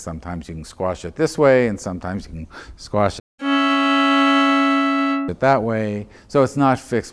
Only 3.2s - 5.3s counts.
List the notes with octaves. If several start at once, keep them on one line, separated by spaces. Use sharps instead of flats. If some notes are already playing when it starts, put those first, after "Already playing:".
C#4 E5